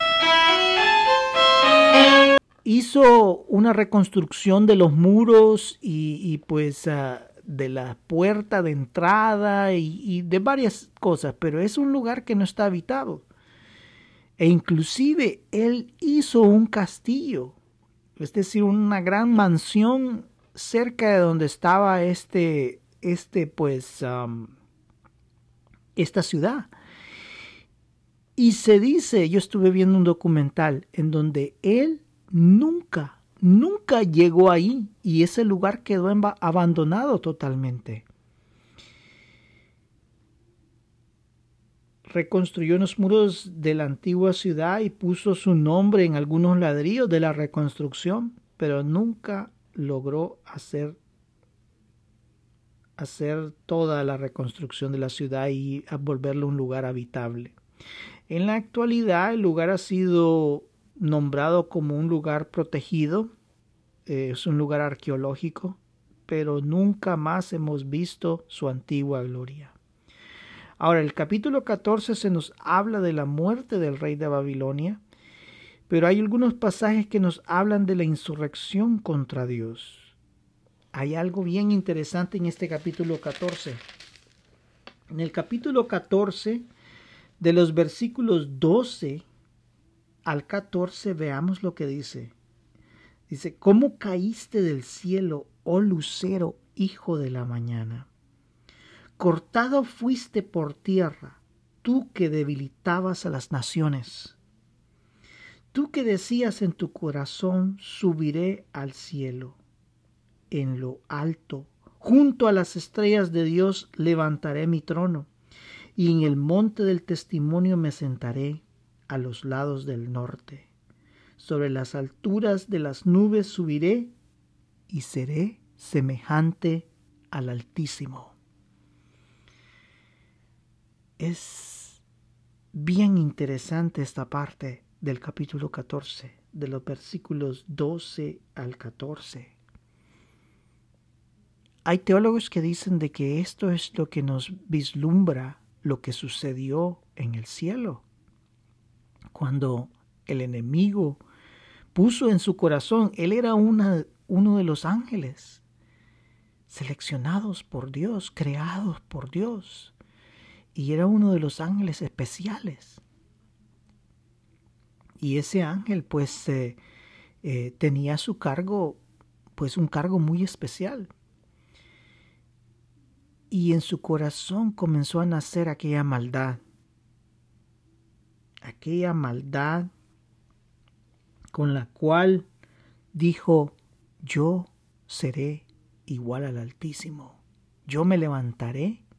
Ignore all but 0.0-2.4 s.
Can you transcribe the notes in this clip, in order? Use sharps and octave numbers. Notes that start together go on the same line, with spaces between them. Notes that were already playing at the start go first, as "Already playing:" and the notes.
Already playing: E5
E4
F#4
G#4 A5
C5
C5 E5
C#4 D#5
C#4
C#5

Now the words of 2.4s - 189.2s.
hizo una reconstrucción de los muros y, pues ah, de la puerta de entrada y, de varias cosas, pero es un lugar que no está habitado. E inclusive él hizo un castillo, es decir, una gran mansión cerca de donde estaba este, este pues, esta ciudad. Y se dice, yo estuve viendo un documental en donde él nunca, nunca llegó ahí y ese lugar quedó abandonado totalmente. Reconstruyó los muros de la antigua ciudad y puso su nombre en algunos ladrillos de la reconstrucción, pero nunca logró hacer hacer toda la reconstrucción de la ciudad y volverlo un lugar habitable. En la actualidad el lugar ha sido nombrado como un lugar protegido, eh, es un lugar arqueológico, pero nunca más hemos visto su antigua gloria. Ahora, el capítulo 14 se nos habla de la muerte del rey de Babilonia, pero hay algunos pasajes que nos hablan de la insurrección contra Dios. Hay algo bien interesante en este capítulo 14. En el capítulo 14, de los versículos 12 al 14, veamos lo que dice. Dice, ¿cómo caíste del cielo, oh lucero, hijo de la mañana? Cortado fuiste por tierra, tú que debilitabas a las naciones. Tú que decías en tu corazón, subiré al cielo. En lo alto, junto a las estrellas de Dios, levantaré mi trono, y en el monte del testimonio me sentaré a los lados del norte. Sobre las alturas de las nubes subiré y seré semejante al Altísimo es bien interesante esta parte del capítulo 14, de los versículos 12 al 14. Hay teólogos que dicen de que esto es lo que nos vislumbra lo que sucedió en el cielo, cuando el enemigo puso en su corazón, él era una, uno de los ángeles, seleccionados por Dios, creados por Dios, y era uno de los ángeles especiales. Y ese ángel pues eh, eh, tenía su cargo, pues un cargo muy especial. Y en su corazón comenzó a nacer aquella maldad, aquella maldad con la cual dijo, yo seré igual al Altísimo, yo me levantaré